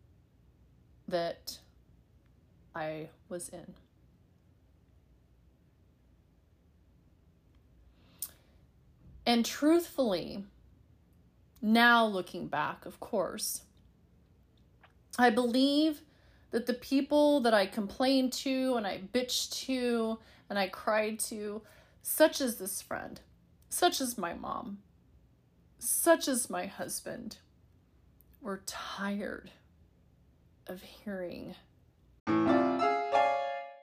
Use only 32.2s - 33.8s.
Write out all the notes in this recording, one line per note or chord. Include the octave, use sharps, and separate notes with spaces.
A2 E3
C2 F4 D5
G#4 F5 E6
C#5 D5 F5 G#5